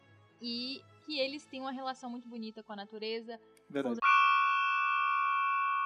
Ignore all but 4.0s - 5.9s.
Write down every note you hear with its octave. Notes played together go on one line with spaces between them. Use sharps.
C#6 D6 F6 F#6 D7 E7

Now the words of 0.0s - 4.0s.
E que eles têm uma relação muito bonita com a natureza, com os Verdade.